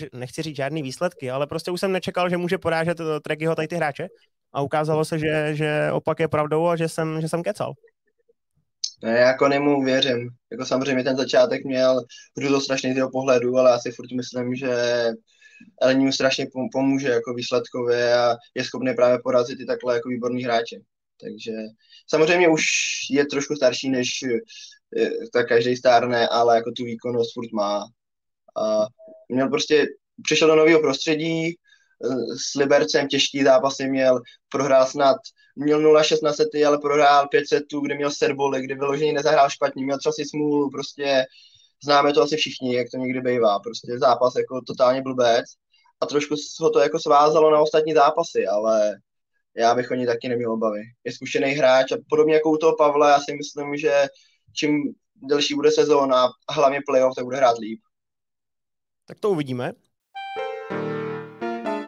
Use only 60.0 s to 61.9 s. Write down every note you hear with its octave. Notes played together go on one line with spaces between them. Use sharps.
G5
A4 A#4 C5
A#2 D#3 G3 A4
A#3 F4 A#4
G#3 D4 E5 A5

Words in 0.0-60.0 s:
nechci říct žádný výsledky, ale prostě už jsem nečekal, že může porážet eh, Tregyho tady ty hráče a ukázalo se, že, že opak je pravdou a že jsem, že jsem kecal. Ne, jako nemu věřím. Jako samozřejmě ten začátek měl strašný z jeho pohledu, ale já si furt myslím, že Eleniu strašně pomůže jako výsledkově a je schopný právě porazit i takhle jako výborný hráče. Takže samozřejmě už je trošku starší, než eh, tak každý stárne, ale jako tu výkonnost furt má. A měl prostě, přišel do nového prostředí, s Libercem těžký zápasy měl, prohrál snad, měl 0-6 na sety, ale prohrál 5 setů, kde měl serboly, kde vyloženě nezahrál špatně, měl třeba si smůlu, prostě známe to asi všichni, jak to někdy bývá, prostě zápas jako totálně blbec a trošku ho to jako svázalo na ostatní zápasy, ale já bych o ní taky neměl obavy. Je zkušený hráč a podobně jako u toho Pavla, já si myslím, že čím delší bude sezóna a hlavně playoff, tak bude hrát líp. Tak to uvidíme.